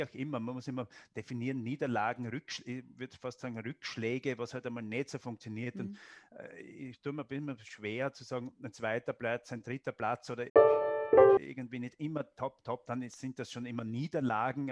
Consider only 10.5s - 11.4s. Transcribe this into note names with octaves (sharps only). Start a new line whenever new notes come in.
A4 D5
A4
G4 C5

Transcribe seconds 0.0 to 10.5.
auch immer, man muss immer definieren, Niederlagen, Rücksch ich würde fast sagen Rückschläge, was halt einmal nicht so funktioniert. Mhm. Und äh, ich tue mir immer schwer zu sagen, ein zweiter Platz, ein dritter Platz oder